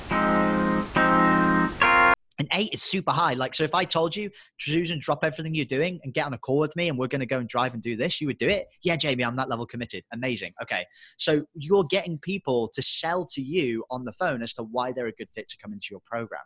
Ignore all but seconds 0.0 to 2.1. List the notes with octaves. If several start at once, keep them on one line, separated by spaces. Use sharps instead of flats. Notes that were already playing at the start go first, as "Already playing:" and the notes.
F3 G#3 C4 D#4
F3 G#3 C4 D#4
C4 F4 A#4 C#5